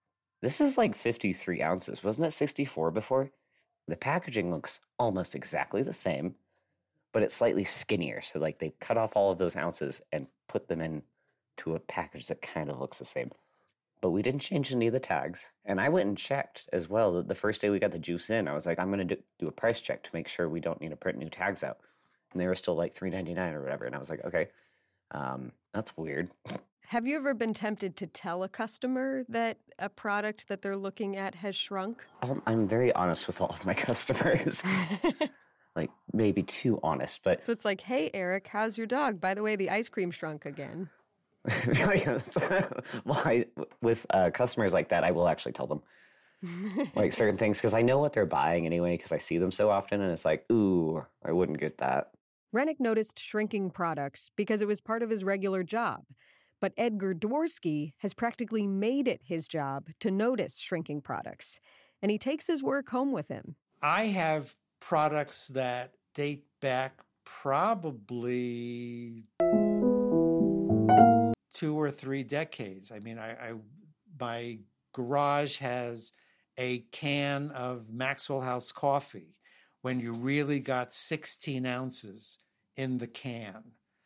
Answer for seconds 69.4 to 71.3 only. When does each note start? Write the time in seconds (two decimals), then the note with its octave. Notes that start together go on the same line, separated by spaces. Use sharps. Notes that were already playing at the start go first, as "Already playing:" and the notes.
Already playing: F3 E5
69.52 G#3
69.82 B3
70.11 E3
70.40 G3
70.69 A2
70.89 F#5
70.97 A#3 F5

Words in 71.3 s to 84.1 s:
two or three decades. I mean, I, I my garage has a can of Maxwell House coffee when you really got 16 ounces in the can.